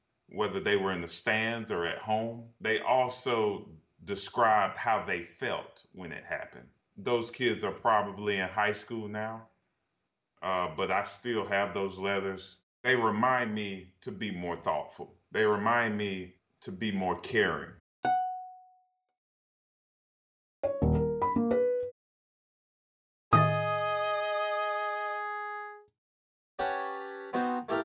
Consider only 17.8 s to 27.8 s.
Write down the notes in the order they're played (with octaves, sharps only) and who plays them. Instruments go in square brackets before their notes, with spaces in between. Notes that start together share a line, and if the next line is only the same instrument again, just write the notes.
[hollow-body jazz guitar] F#5
[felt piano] C#5
D#1
A#4
B5
A#3
B4
[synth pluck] A2 D#3 A6 [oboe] G#4 [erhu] D#5 [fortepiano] D#6
[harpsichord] C#4 G4 B4 C#5 F#5 A5
B3 C4 D#4 F#4 C5
A3 E4 G4 A4 A#4 F5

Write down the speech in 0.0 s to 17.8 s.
whether they were in the stands or at home. They also described how they felt when it happened. Those kids are probably in high school now, uh, but I still have those letters. They remind me to be more thoughtful. They remind me to be more caring.